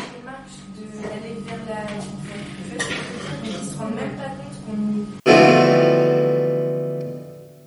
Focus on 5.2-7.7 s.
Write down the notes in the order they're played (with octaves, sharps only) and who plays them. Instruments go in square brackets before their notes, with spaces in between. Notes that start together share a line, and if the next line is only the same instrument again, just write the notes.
[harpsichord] B2 D3 E3 F3 A3 C4